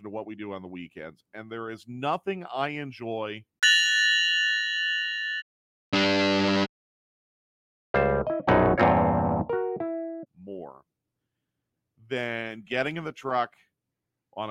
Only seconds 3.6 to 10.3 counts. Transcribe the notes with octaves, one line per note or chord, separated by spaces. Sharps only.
F#6 A6 A#6 F7 F#7
G3 D4
C#2 G3 C5
E4 D#5
A#1 F#2 B2 F#3 D#4 F#5
E2 G2 A#2 C4 F4 C#5
F#4 A#4
E4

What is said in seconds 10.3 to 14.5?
more than getting in the truck on